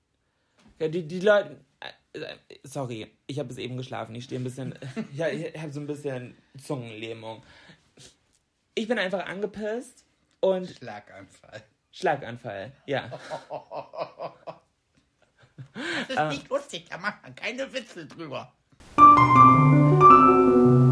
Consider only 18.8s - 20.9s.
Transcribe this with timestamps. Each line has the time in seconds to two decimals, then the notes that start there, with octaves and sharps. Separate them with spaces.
18.98 D4 D6
19.17 B2 C6
19.35 C4 D6
19.54 D3
19.73 D4
19.92 F#4
20.01 D6
20.10 C4 E6
20.28 F#4
20.48 B3
20.65 C3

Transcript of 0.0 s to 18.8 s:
die, die Leute, äh, sorry, ich habe bis eben geschlafen, ich stehe ein bisschen, ja, ich habe so ein bisschen Zungenlähmung. Ich bin einfach angepisst und Schlaganfall. Schlaganfall, ja. Das ist nicht lustig, da macht man keine Witze drüber.